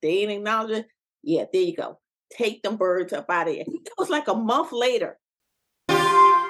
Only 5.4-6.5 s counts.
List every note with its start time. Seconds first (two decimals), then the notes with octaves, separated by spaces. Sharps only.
5.89 F4 G4
6.05 C6